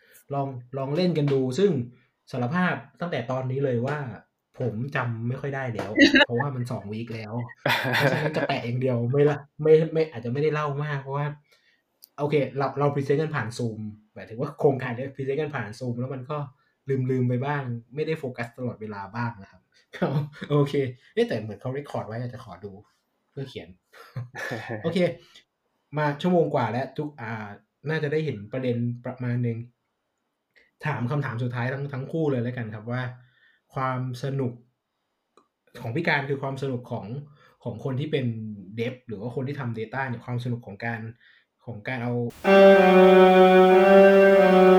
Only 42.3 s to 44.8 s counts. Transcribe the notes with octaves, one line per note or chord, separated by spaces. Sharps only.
G3
F#3
G3
F#3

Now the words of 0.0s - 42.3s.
ลองลองเล่นกันดู ซึ่งสารภาพตั้งแต่ตอนนี้เลยว่าผมจำไม่ค่อยได้แล้ว เพราะว่ามันสอง week แล้ว เพราะฉะนั้นจะแปะอย่างเดียวไม่ละไม่ไม่อาจจะไม่ได้เล่ามากเพราะว่า โอเค เราเรา present กันผ่านซูม หมายถึงว่าโครงการเนี้ย present กันผ่านซูมแล้วมันก็ ลืมลืมไปบ้างไม่ได้โฟกัสตลอดเวลาบ้างนะครับโอเค เอ๊แต่เหมือนเขา record ไว้อาจจะขอดู เพื่อเขียนโอเคมาชั่วโมงกว่าแล้วทุกอ่าน่าจะได้เห็นประเด็นประมาณหนึ่งถามคำถามสุดท้ายทั้งทั้งคู่เลยแล้วกันครับว่าความสนุกของพี่การคือความสนุกของของคนที่เป็น dev หรือว่าคนที่ทำ Data เนี่ยความสนุกของการ ของการเอา